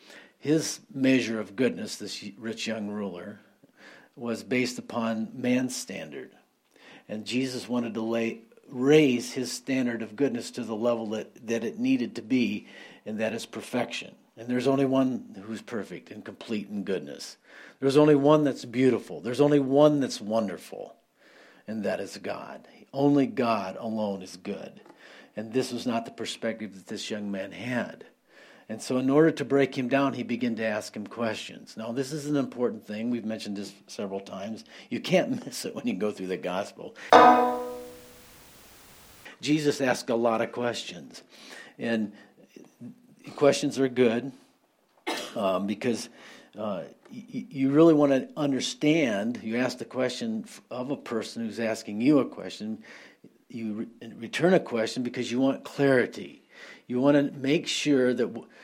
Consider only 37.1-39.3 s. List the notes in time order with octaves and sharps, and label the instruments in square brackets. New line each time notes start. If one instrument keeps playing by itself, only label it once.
[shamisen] B3 D#4 F#5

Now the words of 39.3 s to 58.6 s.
Jesus asked a lot of questions. And questions are good um, because uh, you, you really want to understand. You ask the question of a person who's asking you a question. You re- return a question because you want clarity. You want to make sure that